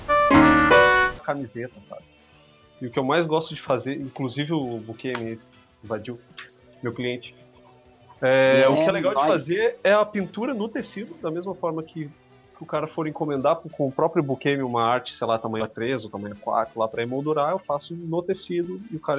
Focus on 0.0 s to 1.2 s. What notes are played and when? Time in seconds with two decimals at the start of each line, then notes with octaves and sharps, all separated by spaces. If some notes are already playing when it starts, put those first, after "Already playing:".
0.09 D5
0.30 D#2 C#4 C6
0.42 D4
0.71 F#4 B4 D5